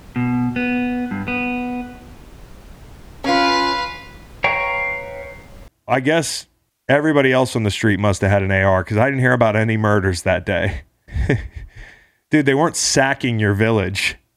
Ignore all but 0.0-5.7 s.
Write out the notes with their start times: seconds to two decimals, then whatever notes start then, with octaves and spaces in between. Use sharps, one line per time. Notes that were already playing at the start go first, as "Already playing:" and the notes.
0.16 B2
0.56 B3
1.11 G2
1.28 B3
3.24 C#4 F4 B4 F5
4.44 B4 C#5 F5 G5 A#5